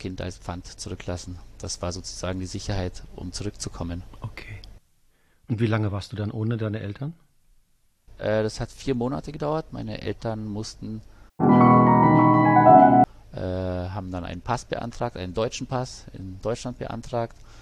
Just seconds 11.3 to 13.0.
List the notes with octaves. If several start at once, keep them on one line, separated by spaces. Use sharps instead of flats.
F#1 E2 B2 G#3
B5
C#6
B5
A#5
E1 D#2 D#3 G#3 B5
C#6
B5
G#5
F#5
C#2 B2 G#3 C#4 E5
F#5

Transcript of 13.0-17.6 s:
äh, haben dann einen Pass beantragt, einen deutschen Pass in Deutschland beantragt.